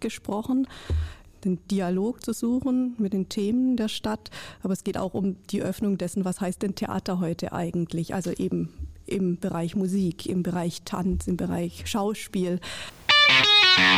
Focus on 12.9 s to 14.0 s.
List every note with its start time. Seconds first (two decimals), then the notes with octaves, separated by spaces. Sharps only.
13.11 D5
13.29 C3
13.44 G#4
13.63 F#4
13.78 F#2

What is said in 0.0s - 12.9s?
gesprochen, den Dialog zu suchen mit den Themen der Stadt. Aber es geht auch um die Öffnung dessen, was heißt denn Theater heute eigentlich? Also eben im Bereich Musik, im Bereich Tanz, im Bereich Schauspiel.